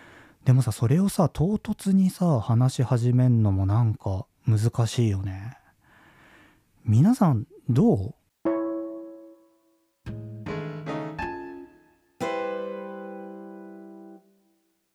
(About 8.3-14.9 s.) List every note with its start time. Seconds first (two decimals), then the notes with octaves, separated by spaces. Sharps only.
8.45 E4 C#5
10.06 A2 G#3
10.46 G2 D#3 E3 G#3 A3
10.86 C#3 A3 D#4
11.19 C#4 F4 G#5 A5
12.20 G3 E4 B4 C5